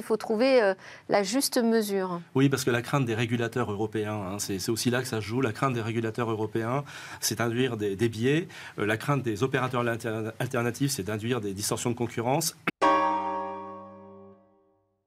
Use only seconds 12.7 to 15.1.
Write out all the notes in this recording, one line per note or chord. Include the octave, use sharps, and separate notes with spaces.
G2 D#4 G4 C#5 A#5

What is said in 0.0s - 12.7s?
Il faut trouver la juste mesure. Oui, parce que la crainte des régulateurs européens, hein, c'est aussi là que ça joue. La crainte des régulateurs européens, c'est induire des, biais. Euh, la crainte des opérateurs alternatifs, c'est d'induire des distorsions de concurrence.